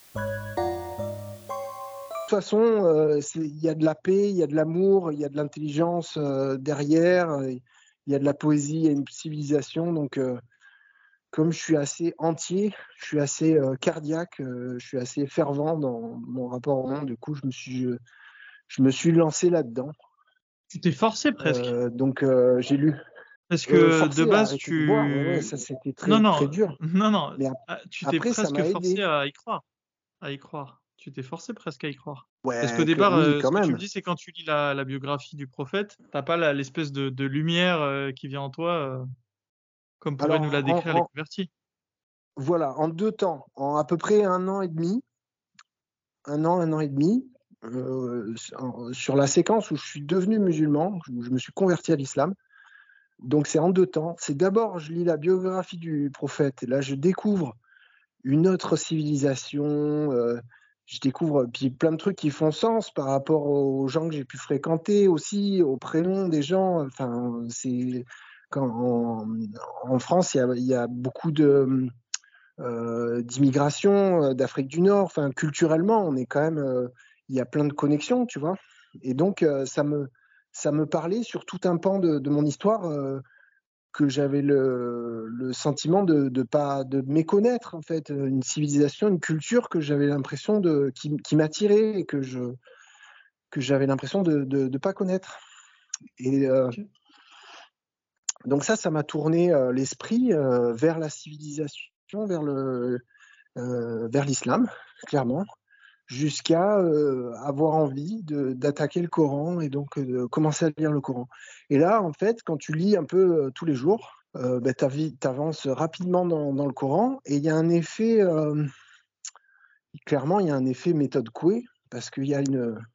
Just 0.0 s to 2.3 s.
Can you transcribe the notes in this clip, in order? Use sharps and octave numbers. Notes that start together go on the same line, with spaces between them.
G#1 G#2 C#5 B5 F#6 G#6
F2 F4 D5 F#5 A#5 A#6
G#2 D5
C#5 G5 C6 C#6
E5 D6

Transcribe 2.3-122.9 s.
façon, il y a de la paix, il y a de l'amour, il y a de l'intelligence derrière, il y a de la poésie, il y a une civilisation, donc comme je suis assez entier, je suis assez cardiaque, je suis assez fervent dans mon rapport au monde. Du coup, je me suis, me suis lancé là-dedans. Tu t'es forcé presque. Euh, donc, j'ai lu. Parce que de base, tu. ça, c'était très, très dur. Non, non. Ah, tu t'es presque forcé à y croire. À y croire. Tu t'es forcé presque à y croire. Parce qu'au départ, euh, ce que tu me dis, c'est quand tu lis la, biographie du prophète, t'as pas l'espèce de, lumière euh, qui vient en toi, euh, comme pourrait nous la décrire les convertis. Voilà, en deux temps, en à peu près un an et demi, un an, un an et demi, sur la séquence où je suis devenu musulman, où je me suis converti à l'islam. Donc c'est en deux temps. C'est d'abord, je lis la biographie du prophète, là je découvre une autre civilisation, je découvre puis plein de trucs qui font sens par rapport aux gens que j'ai pu fréquenter aussi, aux prénoms des gens. Enfin, c'est en, France, il y a, beaucoup de euh, d'immigration euh, d'Afrique du Nord. Enfin, culturellement, on est quand même, euh, il y a plein de connexions, tu vois. Et donc, ça me ça me parlait sur tout un pan de, de mon histoire que j'avais le, le, sentiment de, de pas de méconnaître en fait une civilisation, une culture que j'avais l'impression de qui, qui m'attirait et que je que j'avais l'impression de, de de pas connaître. Et euh, donc ça, ça m'a tourné euh, l'esprit euh, vers la civilisation, vers le euh, vers l'islam, clairement jusqu'à euh, avoir envie d'attaquer le Coran et donc euh, de commencer à lire le Coran. Et là, en fait, quand tu lis un peu euh, tous les jours, ben, tu avances rapidement dans, dans, le Coran et il y a un effet, clairement, il y a un effet méthode Coué parce qu'il y a une,